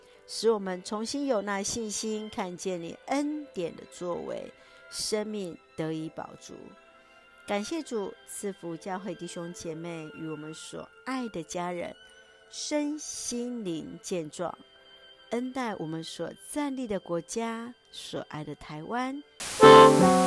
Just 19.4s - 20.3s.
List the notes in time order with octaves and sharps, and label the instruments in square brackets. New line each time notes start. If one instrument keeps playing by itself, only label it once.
[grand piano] D3 A3 C4 G4 [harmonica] A4 C5
[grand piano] F#3 C4 F#4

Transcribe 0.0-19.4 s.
使我们重新有那信心，看见你恩典的作为，生命得以保足。感谢主赐福教会弟兄姐妹与我们所爱的家人身心灵健壮，恩待我们所站立的国家，所爱的台湾